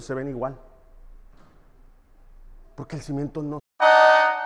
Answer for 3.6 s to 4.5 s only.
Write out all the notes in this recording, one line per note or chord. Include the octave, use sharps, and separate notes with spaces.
D4 D#4 D#5 F#5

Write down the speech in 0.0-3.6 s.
se ven igual. Porque el cimiento no